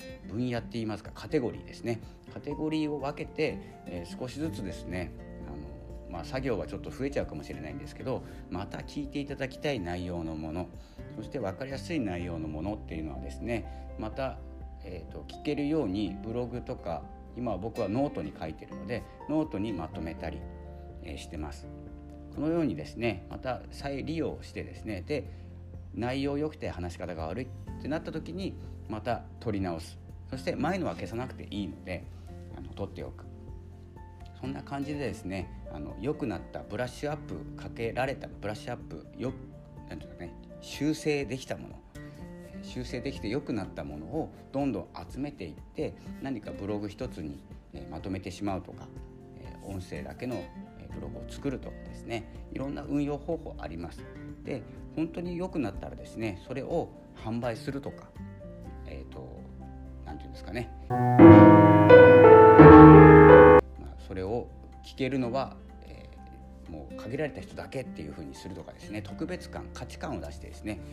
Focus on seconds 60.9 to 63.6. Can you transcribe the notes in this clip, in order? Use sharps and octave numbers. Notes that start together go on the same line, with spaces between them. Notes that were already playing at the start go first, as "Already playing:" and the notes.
Already playing: B2
G#2 E3
B4
A4
D#2 D#3 A4
G#4
B4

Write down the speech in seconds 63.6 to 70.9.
まあ、それを聞けるのはえもう限られた人だけっていう風にするとかですね。特別感価値観を出してですね。